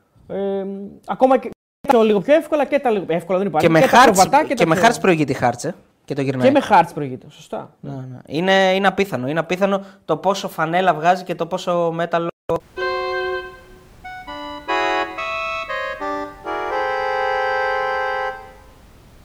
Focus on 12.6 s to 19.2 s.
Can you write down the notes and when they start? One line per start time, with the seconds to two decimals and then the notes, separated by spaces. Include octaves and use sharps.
12.77 F#4 C5
14.04 F#5
14.27 D4 B5
14.68 E4 F#4 G#4 C#5 B5 D#6
15.18 E5 C#6 D#6 E6
15.69 C5 C#5 D#5
16.00 D4 G4
16.45 E4 F#4 G#4 A#4 D5
16.70 G#4 A4 C5 G5 B5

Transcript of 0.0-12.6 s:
Ε, ακόμα και το λίγο πιο εύκολα και τα λίγο. Εύκολα δεν υπάρχει. Και με τα χάρτς, προβατά και τα με πιο- χάρτς προηγείται η χάρτσε. Και το γυρνάει. Και με χάρτ προηγείται. Σωστά. Ναι, ναι. Είναι, είναι απίθανο. Είναι απίθανο το πόσο φανέλα βγάζει και το πόσο μέταλλο